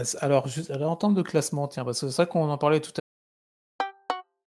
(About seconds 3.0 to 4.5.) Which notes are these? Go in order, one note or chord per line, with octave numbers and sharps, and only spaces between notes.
G4
F#4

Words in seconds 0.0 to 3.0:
alors, juste, en termes de classement, tiens, parce que c'est ça qu'on en parlait tout